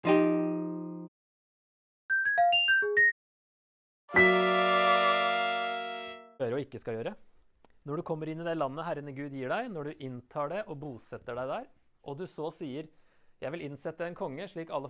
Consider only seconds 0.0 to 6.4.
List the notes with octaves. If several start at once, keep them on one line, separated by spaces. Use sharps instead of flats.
F3 D#4 G4
G6
G#6
F5
F7
G6
G#4
A#6
F#3 A#3 D5 E5 F5 B6